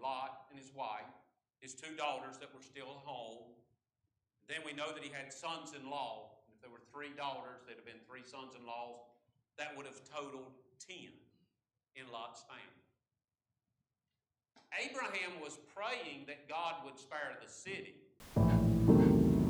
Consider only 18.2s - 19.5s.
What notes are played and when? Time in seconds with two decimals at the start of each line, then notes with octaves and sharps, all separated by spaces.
18.36 A#1 A2 E3
18.88 E2 C3 D#3 F#3 A3